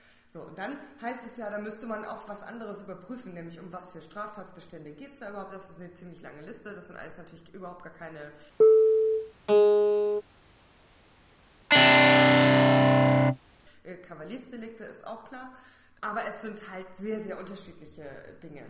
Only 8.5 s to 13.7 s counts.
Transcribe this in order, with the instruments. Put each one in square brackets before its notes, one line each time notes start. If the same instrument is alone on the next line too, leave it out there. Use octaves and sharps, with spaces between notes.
[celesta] A4
[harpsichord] G#3
[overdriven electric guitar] C3 D4